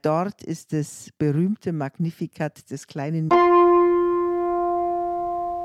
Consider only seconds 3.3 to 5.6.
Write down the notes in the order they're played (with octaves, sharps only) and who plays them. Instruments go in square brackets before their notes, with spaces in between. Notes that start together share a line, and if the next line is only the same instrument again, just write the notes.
[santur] F4 C6